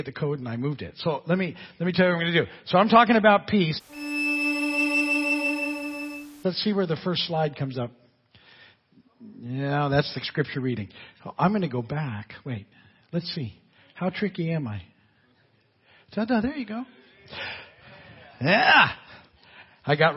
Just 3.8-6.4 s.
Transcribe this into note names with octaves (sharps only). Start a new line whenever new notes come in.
D4 E7